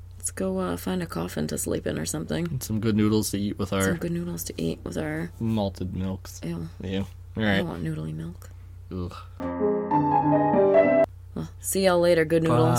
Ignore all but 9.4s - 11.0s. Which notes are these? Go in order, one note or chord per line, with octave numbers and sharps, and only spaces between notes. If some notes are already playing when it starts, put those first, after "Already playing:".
Already playing: F2
G#3
D3 A5
G#5
D3
D#5
G3 D5
E5
C4